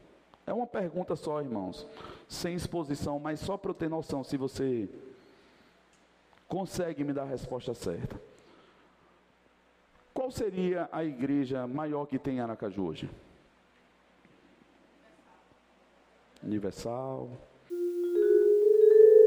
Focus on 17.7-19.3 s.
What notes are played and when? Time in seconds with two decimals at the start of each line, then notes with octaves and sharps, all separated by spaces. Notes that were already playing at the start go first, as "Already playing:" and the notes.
Already playing: F4
18.04 F4
18.15 G#4
18.22 F#4
18.42 G#4
18.62 A4
18.74 A4
18.81 G#4
18.91 A4
19.01 B4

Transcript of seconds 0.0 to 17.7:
É uma pergunta só, irmãos, sem exposição, mas só para eu ter noção se você consegue me dar a resposta certa. Qual seria a igreja maior que tem em Aracaju hoje? Universal.